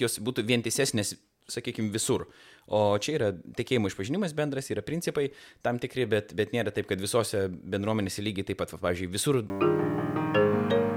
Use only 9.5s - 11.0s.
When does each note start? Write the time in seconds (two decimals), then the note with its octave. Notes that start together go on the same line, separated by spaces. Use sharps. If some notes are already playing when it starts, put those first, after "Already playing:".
Already playing: G2
9.61 D#3 F4 G#4
9.79 A#1
9.98 A#1
10.16 D#3
10.34 G#2 G#4 C5
10.52 A#3
10.70 A#3 A#4 C#5